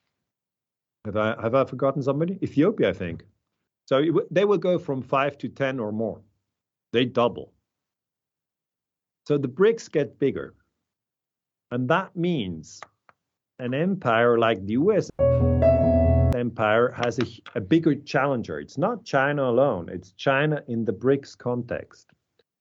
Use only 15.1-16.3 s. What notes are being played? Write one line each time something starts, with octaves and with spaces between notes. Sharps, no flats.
E1 C#5
E2
C3 E5
E2
E1